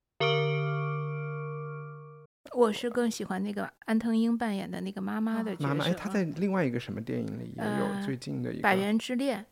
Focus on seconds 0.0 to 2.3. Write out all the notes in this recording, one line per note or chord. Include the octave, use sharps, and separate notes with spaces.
D3 A#4 C#6 D6 F6 D7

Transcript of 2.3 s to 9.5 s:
我是更喜欢那个安藤英扮演的那个妈妈的角色。妈妈，哎，她在另外一个什么电影里也有最近的一个《百元之恋》。